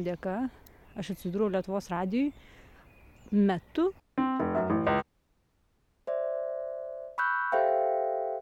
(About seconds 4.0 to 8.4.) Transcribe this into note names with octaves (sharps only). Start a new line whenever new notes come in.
C4
F1
F#2
A1
C#2
C5 D5 E5
B5 C#6 E6 F#6 G6
G4 A4 C5 E5 F5 G5